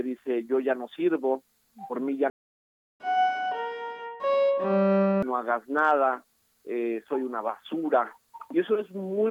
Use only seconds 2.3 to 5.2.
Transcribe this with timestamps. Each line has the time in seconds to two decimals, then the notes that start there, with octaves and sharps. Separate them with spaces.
3.03 F#5
3.54 A#4
4.22 C#5
4.60 G3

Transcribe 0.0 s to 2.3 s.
dice, yo ya no sirvo, por mí ya